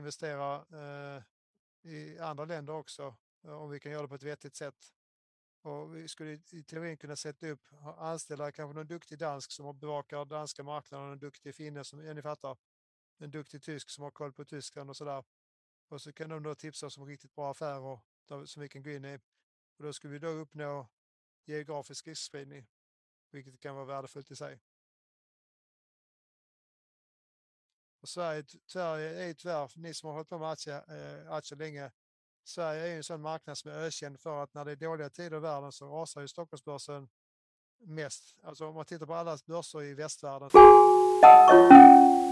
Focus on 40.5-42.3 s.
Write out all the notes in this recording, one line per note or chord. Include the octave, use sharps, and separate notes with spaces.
F#4 G#4 G#5 C6
D#5 F#5 A5 D#6 E6
F4 C#5 D#5 C#6
C#4 F#5